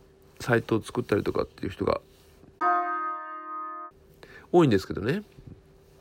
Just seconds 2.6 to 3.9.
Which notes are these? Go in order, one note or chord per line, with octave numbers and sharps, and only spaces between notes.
D#4 F4